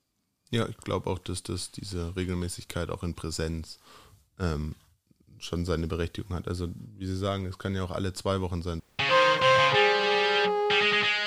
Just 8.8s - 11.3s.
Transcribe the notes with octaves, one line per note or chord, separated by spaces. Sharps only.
C#3
D#3 C5
C3 C5
C#3
G3 G#4
G#4
G3
G#3
G#3
G#3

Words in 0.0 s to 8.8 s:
Ja, ich glaube auch, dass das diese Regelmäßigkeit auch in Präsenz ähm, schon seine Berechtigung hat. Also wie Sie sagen, es kann ja auch alle zwei Wochen sein.